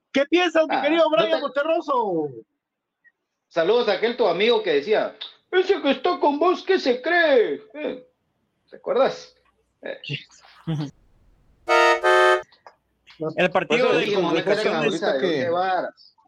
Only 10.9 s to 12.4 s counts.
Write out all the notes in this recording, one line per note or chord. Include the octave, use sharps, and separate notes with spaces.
F4 A#4 D#5 E5 F#5
F#4 A4 C5 D#5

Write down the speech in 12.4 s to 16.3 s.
El partido de de ahorita que-.